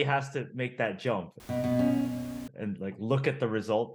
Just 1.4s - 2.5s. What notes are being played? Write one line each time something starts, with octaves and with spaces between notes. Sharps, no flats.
B2
B2
C#4